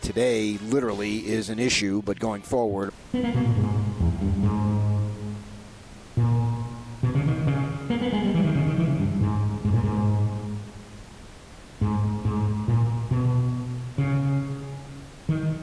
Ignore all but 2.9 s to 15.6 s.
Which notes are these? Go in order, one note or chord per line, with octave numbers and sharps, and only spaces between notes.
B3
A#3
B2
A#2
G#2
E2
G2
G#2
A#2
B2
C#3
D#3
C#3
A#3
B3
G#3
G3
E3
D#3
C#3
D#3
E3
C#3
G2
G#2
G#2
A#2
G#2
G#2
G#2
A#2
B2
C#3
D#3